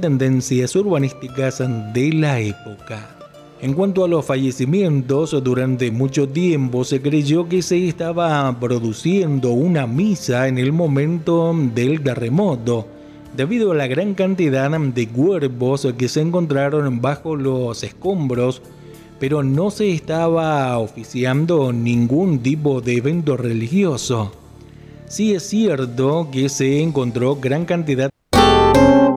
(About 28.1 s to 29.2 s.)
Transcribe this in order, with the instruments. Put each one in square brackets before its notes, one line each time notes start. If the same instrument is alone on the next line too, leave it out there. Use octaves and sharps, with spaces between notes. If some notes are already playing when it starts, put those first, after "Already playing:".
[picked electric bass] F1 [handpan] G#3 B3 [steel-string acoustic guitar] F#4 G4 A4
[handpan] C3 C4 [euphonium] C#4 [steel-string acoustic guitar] C5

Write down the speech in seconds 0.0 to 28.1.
tendencias urbanísticas de la época. En cuanto a los fallecimientos, durante mucho tiempo se creyó que se estaba produciendo una misa en el momento del terremoto, debido a la gran cantidad de cuerpos que se encontraron bajo los escombros, pero no se estaba oficiando ningún tipo de evento religioso. Sí es cierto que se encontró gran cantidad